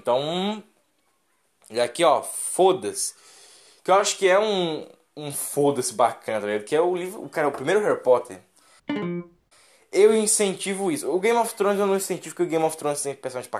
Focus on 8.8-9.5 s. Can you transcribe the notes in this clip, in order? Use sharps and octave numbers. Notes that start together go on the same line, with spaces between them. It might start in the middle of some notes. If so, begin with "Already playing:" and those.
D4
G#3
F3